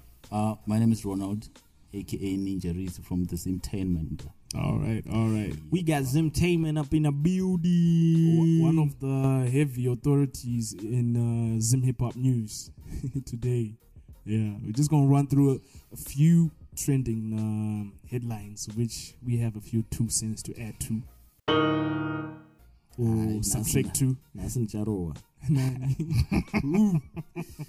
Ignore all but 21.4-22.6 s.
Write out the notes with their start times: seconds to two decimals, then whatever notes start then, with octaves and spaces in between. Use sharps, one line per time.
21.48 D1 D#4 A#4 C#6 F#7 G7